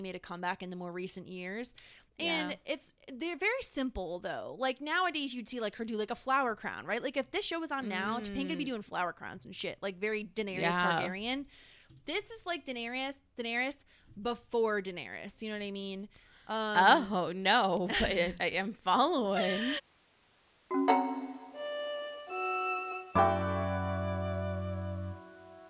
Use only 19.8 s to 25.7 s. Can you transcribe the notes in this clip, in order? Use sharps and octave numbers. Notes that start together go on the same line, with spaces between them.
C#4 F#4
C4 C#5 F#5 A#5
D5
F#4 E6
F#2 E4 F#4 A4 D5 G5 D6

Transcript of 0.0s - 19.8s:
made a comeback in the more recent years. And Yeah. it's they're very simple though. Like nowadays you'd see like her do like a flower crown, right? Like if this show was on now, Topanga would be doing flower crowns and shit, like very Daenerys Mm. Yeah. Targaryen. This is like Daenerys, Daenerys before Daenerys. You know what I mean? Um, Oh no, but I, I am following.